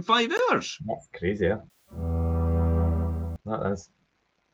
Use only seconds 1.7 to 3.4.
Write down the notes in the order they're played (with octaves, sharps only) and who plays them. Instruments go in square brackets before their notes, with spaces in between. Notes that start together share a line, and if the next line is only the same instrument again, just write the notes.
[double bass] E2 G3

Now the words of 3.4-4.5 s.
That is.